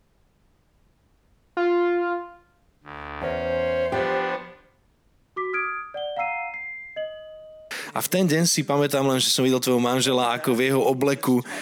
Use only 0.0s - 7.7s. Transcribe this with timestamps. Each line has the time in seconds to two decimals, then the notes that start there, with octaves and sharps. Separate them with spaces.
1.57 F4
2.84 D2
3.22 E2 C#4 A#4 C5
3.92 F3 B3 D4 G4
5.36 F#4 D6 B6
5.53 D#6 F6 G#6 D7
5.94 D5 F#5 G7
6.17 F5 F#5 A#5 E6 C7 D#7
6.54 C7
6.96 D#5 F#7